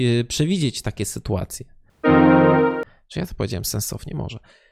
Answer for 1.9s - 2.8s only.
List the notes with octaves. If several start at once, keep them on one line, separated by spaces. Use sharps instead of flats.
F2 D#3 C4 D#4 A#4